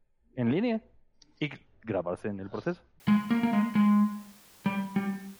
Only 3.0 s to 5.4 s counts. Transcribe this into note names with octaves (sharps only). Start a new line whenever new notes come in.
G#3
A#3
A#3
G#3
G#3
G3
G3